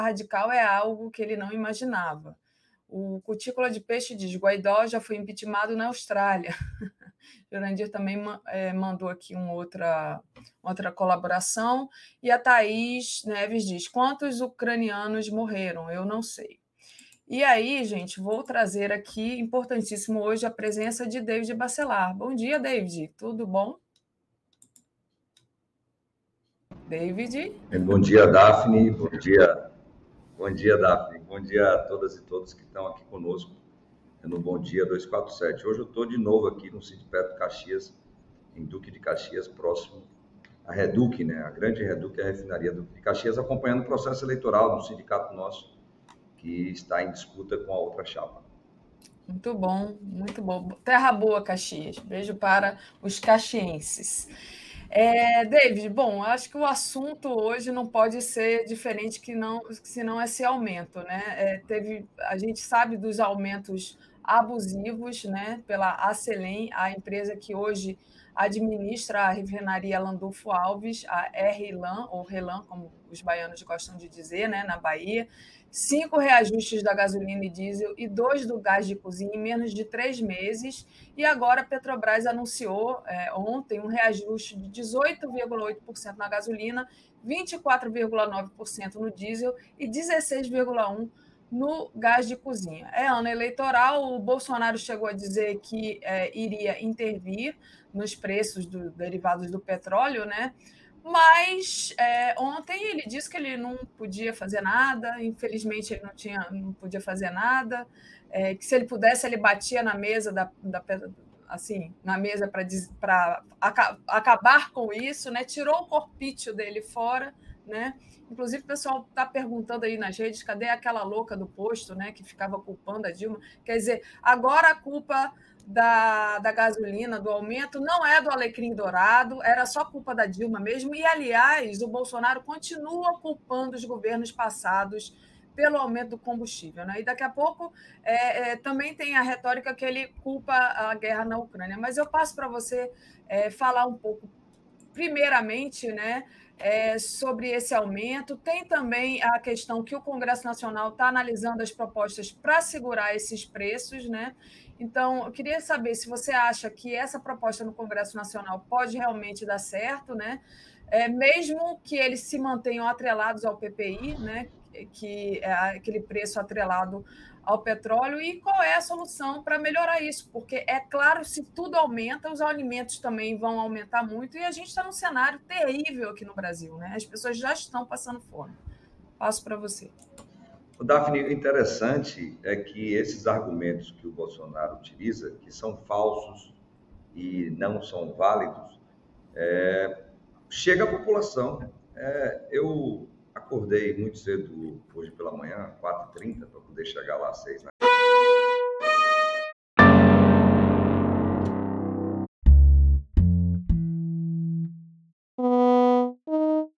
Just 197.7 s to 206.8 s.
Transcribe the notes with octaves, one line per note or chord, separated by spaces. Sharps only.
B4
D#5
F#1 C2 G2 D6 A6
C#2
F2
E3
B3
D#4